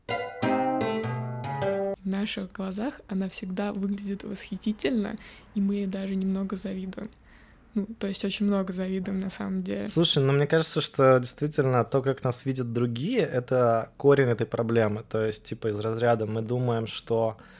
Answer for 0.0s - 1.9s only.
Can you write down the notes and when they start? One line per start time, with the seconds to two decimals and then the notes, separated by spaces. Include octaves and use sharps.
0.09 B4 F5
0.42 C3 C4 D#4
0.81 A3
1.03 B2
1.44 C#3
1.62 G3